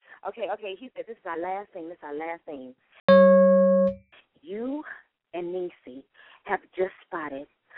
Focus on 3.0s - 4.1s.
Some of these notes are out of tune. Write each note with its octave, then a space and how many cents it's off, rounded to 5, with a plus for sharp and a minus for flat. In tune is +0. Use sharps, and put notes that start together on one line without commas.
G3 -40 C#5 -20